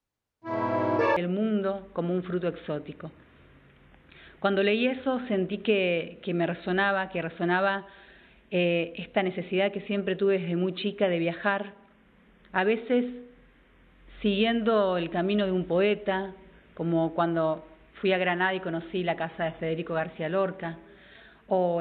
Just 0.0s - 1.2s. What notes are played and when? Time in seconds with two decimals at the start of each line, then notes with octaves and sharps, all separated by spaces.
0.44 G#2 B2 E4
0.99 A#4 C#5 D5 A5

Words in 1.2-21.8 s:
el mundo como un fruto exótico. Cuando leí eso sentí que, me resonaba, que resonaba eh, esta necesidad que siempre tuve desde muy chica de viajar, a veces siguiendo el camino de un poeta, como cuando fui a Granada y conocí la casa de Federico García Lorca, o